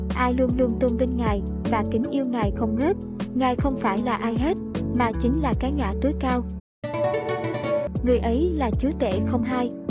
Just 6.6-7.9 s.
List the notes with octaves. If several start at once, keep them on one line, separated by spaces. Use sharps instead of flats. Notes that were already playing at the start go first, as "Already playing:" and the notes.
D4
E4
F#4
A4
F#4
E4
D4
C#4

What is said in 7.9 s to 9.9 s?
Người ấy là Chúa Tể không hai,